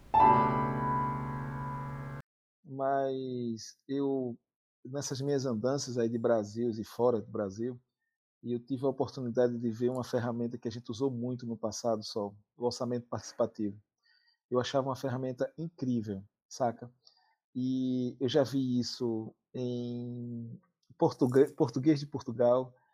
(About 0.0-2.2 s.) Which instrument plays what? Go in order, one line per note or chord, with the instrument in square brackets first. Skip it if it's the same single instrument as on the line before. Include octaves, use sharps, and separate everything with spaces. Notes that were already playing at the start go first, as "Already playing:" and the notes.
[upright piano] A5
[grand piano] C#2 B2 A3 D4 G4 [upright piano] B5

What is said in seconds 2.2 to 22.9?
mas eu, nessas minhas andanças aí de Brasil e fora do Brasil, eu tive a oportunidade de ver uma ferramenta que a gente usou muito no passado, só o orçamento participativo. Eu achava uma ferramenta incrível, saca? E eu já vi isso em português, português de Portugal,